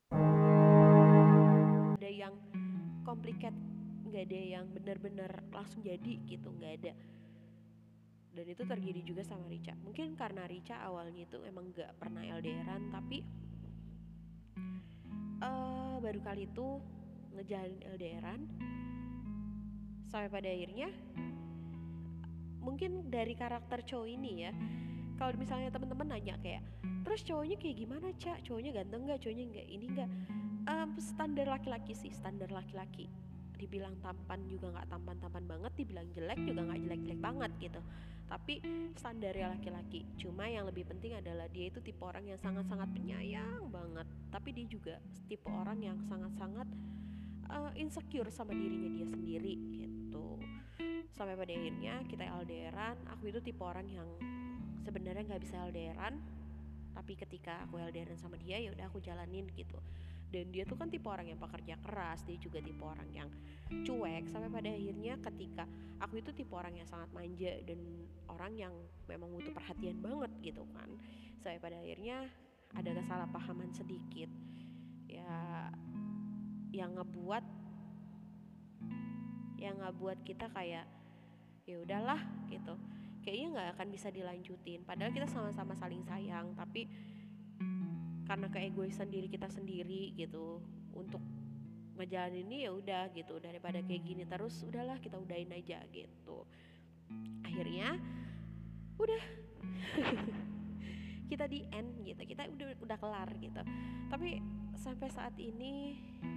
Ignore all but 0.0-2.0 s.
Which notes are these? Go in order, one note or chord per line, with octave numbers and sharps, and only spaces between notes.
D#3 G#3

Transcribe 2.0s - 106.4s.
ada yang komplikat nggak ada yang benar-benar langsung jadi gitu nggak ada. Dan itu terjadi juga sama Rica. Mungkin karena Rica awalnya itu emang nggak pernah LDRan tapi uh, baru kali itu ngejalin LDRan sampai pada akhirnya mungkin dari karakter cowok ini ya kalau misalnya teman-teman nanya kayak terus cowoknya kayak gimana cak cowoknya ganteng nggak? Cowoknya nggak? Ini nggak? Um, standar laki-laki sih standar laki-laki. Dibilang tampan juga nggak tampan-tampan banget dibilang jelek juga nggak jelek-jelek banget gitu. Tapi standarnya laki-laki. Cuma yang lebih penting adalah dia itu tipe orang yang sangat-sangat penyayang banget. Tapi dia juga tipe orang yang sangat-sangat uh, insecure sama dirinya dia sendiri gitu. Sampai pada akhirnya kita LDRan aku itu tipe orang yang sebenarnya nggak bisa LDRan tapi ketika aku LDRan sama dia ya udah aku jalanin gitu. Dan dia tuh kan tipe orang yang pekerja keras dia juga tipe orang yang cuek sampai pada akhirnya ketika aku itu tipe orang yang sangat manja dan orang yang memang butuh perhatian banget gitu kan. Sampai pada akhirnya ada kesalahpahaman sedikit. Ya yang ngebuat yang ngebuat kita kayak ya udahlah gitu kayaknya nggak akan bisa dilanjutin. Padahal kita sama-sama saling sayang tapi karena keegoisan diri kita sendiri gitu untuk ngejalan ini ya udah gitu. Daripada kayak gini terus udahlah kita udahin aja gitu. Akhirnya udah. Kita di end gitu kita udah udah kelar gitu. Tapi sampai saat ini